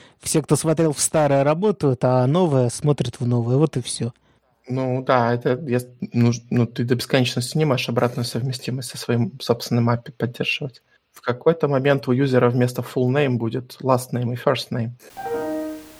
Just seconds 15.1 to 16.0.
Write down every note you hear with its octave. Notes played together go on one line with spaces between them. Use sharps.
G5
A#4
D#4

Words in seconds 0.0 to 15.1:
Все, кто смотрел в старое, работают, а новое смотрит в новое. Вот и все. Ну да, это я, ну, ну, ты до бесконечности не можешь обратную совместимость со своим собственным API поддерживать в какой-то момент у юзера вместо full name будет last name и first name.